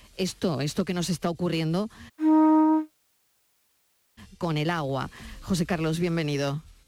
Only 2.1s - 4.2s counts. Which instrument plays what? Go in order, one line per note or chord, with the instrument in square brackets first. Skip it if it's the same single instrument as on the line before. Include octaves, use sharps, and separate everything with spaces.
[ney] D#4